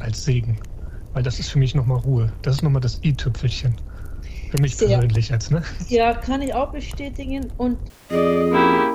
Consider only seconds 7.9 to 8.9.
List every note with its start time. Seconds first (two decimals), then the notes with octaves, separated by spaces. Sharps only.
8.11 F2 G#4 D5 D#5
8.52 A#3 C#4 E4 G4